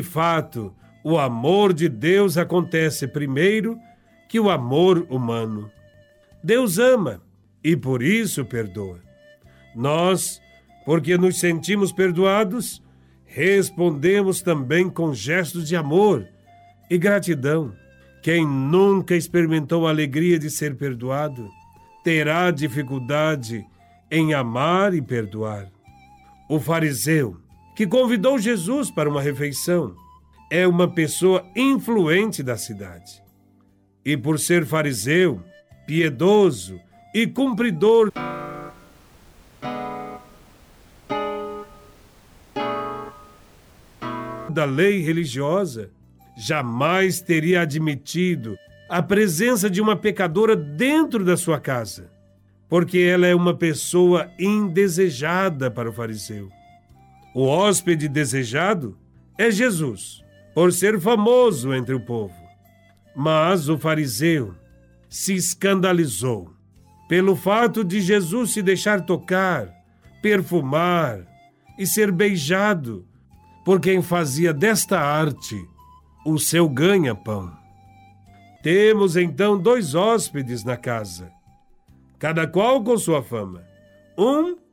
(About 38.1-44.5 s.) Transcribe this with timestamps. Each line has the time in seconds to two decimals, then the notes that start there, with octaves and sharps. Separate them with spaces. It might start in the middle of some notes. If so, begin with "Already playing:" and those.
38.16 D3 F3 B3
39.62 D3 G#3 B3
41.10 G#3 D4 G#4
42.56 B2 A3 D4 G#4
44.02 B2 A3 E4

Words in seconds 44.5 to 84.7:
da lei religiosa, jamais teria admitido a presença de uma pecadora dentro da sua casa, porque ela é uma pessoa indesejada para o fariseu. O hóspede desejado é Jesus, por ser famoso entre o povo. Mas o fariseu se escandalizou pelo fato de Jesus se deixar tocar, perfumar e ser beijado por quem fazia desta arte o seu ganha-pão. Temos então dois hóspedes na casa, cada qual com sua fama. Um